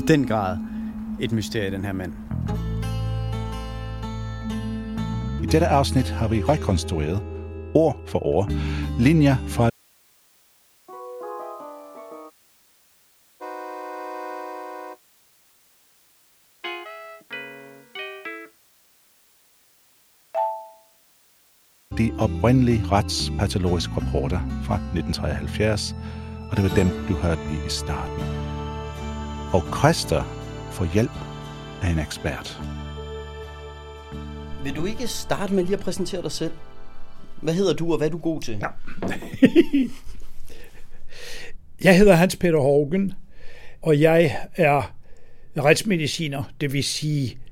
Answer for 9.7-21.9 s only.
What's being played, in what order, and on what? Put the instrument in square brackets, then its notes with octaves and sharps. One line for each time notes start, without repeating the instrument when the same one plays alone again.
[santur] F#4 B4
F4 G#4
D#5 E5 G5 C6
D4 D5
A#4 E5 A5 C#6
D#4 A#4
[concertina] D#4 F#4 B4 C5
[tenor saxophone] F4 [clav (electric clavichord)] G#4 F#5 G#5
[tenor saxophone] E5
[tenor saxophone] C#3 [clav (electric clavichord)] A#3 B4
[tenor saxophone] G4 [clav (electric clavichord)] D#5 F#5
[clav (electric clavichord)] E4 [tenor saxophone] A4
[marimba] E5 G5 A5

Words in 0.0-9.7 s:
den grad et mysterie, den her mand. Dette afsnit har vi rekonstrueret ord for ord linjer fra